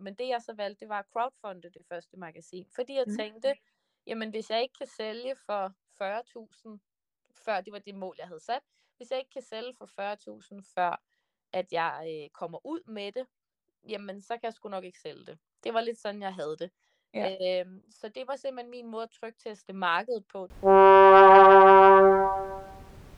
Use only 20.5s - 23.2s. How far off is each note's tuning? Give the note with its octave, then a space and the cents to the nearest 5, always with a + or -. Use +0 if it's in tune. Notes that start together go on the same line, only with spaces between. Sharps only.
G3 -25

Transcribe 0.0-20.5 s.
Men det, jeg så valgte, det var at crowdfunde det første magasin. Fordi jeg mm. tænkte, jamen hvis jeg ikke kan sælge for 40.000, før det var det mål, jeg havde sat, hvis jeg ikke kan sælge for 40.000, før at jeg øh, kommer ud med det, jamen så kan jeg sgu nok ikke sælge det. Det var lidt sådan, jeg havde det. Ja. Øhm, så det var simpelthen min måde at trykteste markedet på.